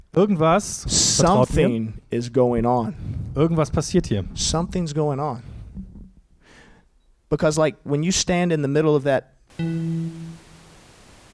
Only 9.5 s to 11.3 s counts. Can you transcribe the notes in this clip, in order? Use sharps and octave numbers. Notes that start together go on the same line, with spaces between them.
E3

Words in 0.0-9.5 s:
Irgendwas, something is going on. irgendwas passiert hier. Something's going on. Because, like, when you stand in the middle of that